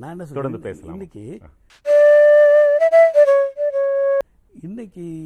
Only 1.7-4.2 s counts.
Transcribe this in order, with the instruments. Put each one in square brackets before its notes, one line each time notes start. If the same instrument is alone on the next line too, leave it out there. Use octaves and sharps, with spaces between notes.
[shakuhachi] D5
E5
E5
D5
C#5
D5
C#5